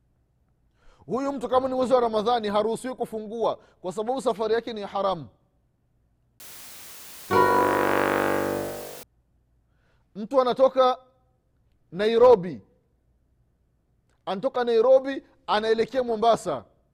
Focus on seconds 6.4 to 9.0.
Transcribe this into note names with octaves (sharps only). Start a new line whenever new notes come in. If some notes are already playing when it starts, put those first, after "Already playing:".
G1 F#4 A#4 B4